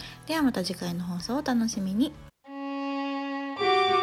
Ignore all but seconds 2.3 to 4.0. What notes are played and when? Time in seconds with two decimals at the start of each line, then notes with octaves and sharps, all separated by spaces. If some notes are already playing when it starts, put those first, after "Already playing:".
2.49 C#4
3.59 F#4 G4 D6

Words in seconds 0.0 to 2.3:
ではまた次回の放送をお楽しみに。